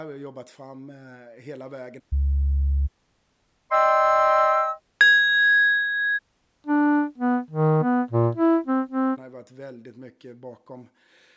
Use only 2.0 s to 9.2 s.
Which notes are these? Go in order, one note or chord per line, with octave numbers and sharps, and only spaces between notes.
C#2
D5 D#5 G5 C6 E6
G#6
D4
B3
D#3
B3
A#2
E4
C4
C4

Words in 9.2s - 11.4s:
Det har varit väldigt mycket bakom